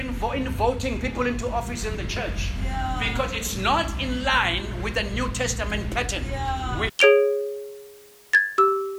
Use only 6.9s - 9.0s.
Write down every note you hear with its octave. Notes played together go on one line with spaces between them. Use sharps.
G#4 C#5 D7 F7 G7
G#6 A6
G4 E6